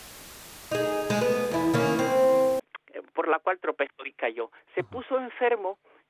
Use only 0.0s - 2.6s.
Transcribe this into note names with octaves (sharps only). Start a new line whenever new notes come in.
D#4 G#4
G#3
B3
E2 E4
D#3 A#3 C#4
C4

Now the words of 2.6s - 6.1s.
por la cual tropezó y cayó. Se puso enfermo